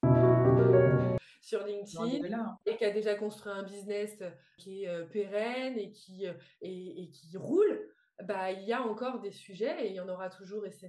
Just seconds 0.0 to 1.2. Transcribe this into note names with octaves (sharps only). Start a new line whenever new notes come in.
B2 E4
F#3 F#4
B2 G4
A#4
F#3
C#5
B2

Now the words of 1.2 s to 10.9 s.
sur LinkedIn et qui a déjà construit un business qui est pérenne et qui et, qui roule, bah il y a encore des sujets et il y en aura toujours et c'est